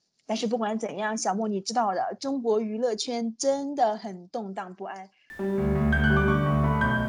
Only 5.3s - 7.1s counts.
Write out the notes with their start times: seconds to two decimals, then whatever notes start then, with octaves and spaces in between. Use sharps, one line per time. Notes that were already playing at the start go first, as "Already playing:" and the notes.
Already playing: A6
5.39 G3
5.58 D2
5.75 D2
5.92 D2 G6
6.04 F#6
6.10 G3
6.17 D6
6.28 D3 C#6
6.46 D2
6.63 A3 B5
6.81 B1 G6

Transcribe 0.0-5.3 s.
但是不管怎样，小莫你知道的，中国娱乐圈真的很动荡不安，